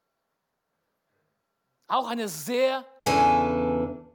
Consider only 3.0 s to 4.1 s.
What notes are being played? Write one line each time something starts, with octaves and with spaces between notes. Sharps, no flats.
E2 C#3 E3 D4 A4 G#5